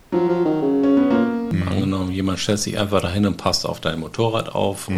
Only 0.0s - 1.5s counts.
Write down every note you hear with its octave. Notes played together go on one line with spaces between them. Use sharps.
F3 F#3
F3
D#3
C#3
C#4
B3
A#2 A#3